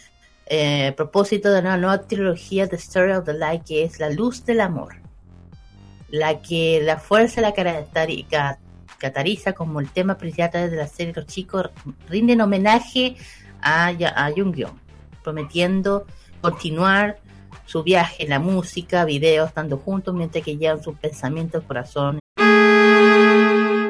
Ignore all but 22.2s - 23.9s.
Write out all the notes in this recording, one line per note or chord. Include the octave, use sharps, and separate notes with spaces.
A3 G#4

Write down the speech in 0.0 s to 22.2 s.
Eh, propósito de una nueva trilogía The Story of the Light, que es La Luz del Amor, la que la fuerza la caracteri- ca- catariza como el tema principal de la serie. Los chicos rinden homenaje a, a Jungyeon, prometiendo continuar su viaje en la música, videos, estando juntos mientras que llevan sus pensamientos al corazón